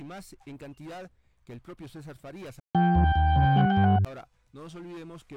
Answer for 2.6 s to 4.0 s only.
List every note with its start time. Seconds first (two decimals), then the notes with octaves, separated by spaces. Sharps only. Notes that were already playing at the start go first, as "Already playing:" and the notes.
2.75 F3 G5
2.95 D#2
3.15 D#2
3.36 C#3
3.56 G3 F#5
3.70 G5
3.77 G2
3.84 F#5